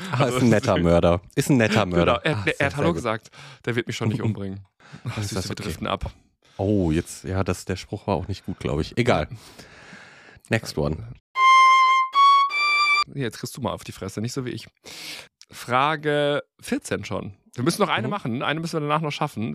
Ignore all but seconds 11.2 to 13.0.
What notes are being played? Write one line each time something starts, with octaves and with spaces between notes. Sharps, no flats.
C6
C#6
D6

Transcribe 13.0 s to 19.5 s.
Jetzt kriegst du mal auf die Fresse, nicht so wie ich. Frage 14 schon. Wir müssen noch eine Mhm. machen. Eine müssen wir danach noch schaffen.